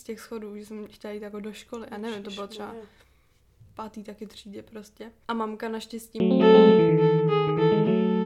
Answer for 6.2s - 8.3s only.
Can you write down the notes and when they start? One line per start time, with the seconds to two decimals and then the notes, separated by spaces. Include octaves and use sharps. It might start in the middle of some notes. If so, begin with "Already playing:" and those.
Already playing: F#3 A3
6.30 C4
6.40 F#3 A3 A4
6.54 G#3 C4
6.69 F#3 A3
6.79 E3
6.89 D#3
6.98 A4
7.29 G#4
7.47 D#3
7.57 E3 A4
7.72 E3 G#3
7.86 F#3 A3 A4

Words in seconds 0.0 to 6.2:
z těch schodů, že jsem chtěla jít jako do školy. A nevím, to bylo třeba pátý taky třídě prostě. A mamka naštěstí